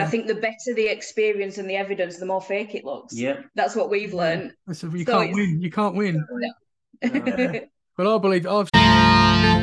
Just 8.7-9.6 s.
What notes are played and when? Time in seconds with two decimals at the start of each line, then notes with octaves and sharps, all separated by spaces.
8.74 C2 G2 F3 A3 A#5
9.43 A4